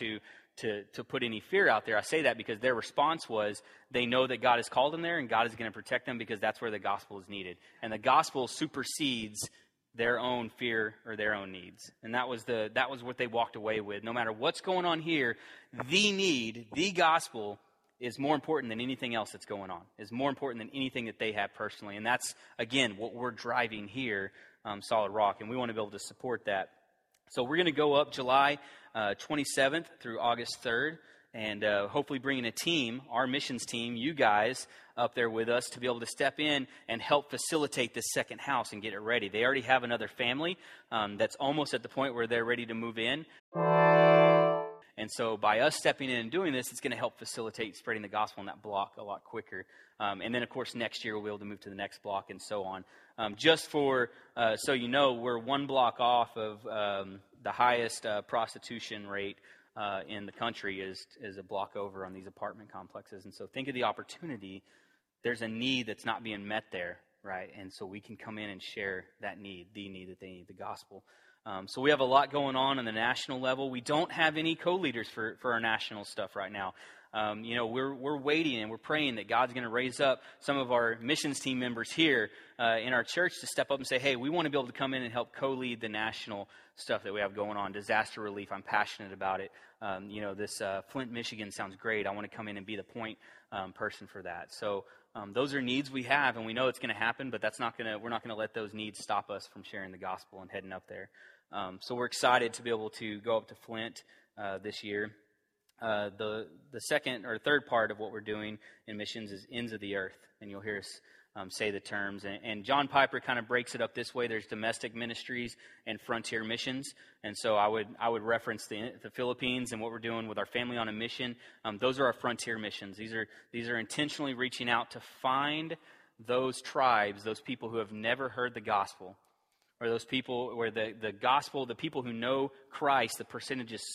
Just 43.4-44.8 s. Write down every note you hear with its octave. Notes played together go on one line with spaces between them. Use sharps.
E3 E4 F#4 A4 C5 D5